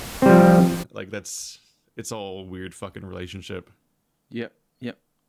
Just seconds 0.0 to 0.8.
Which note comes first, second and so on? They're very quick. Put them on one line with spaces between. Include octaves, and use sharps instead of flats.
C4 G3 F3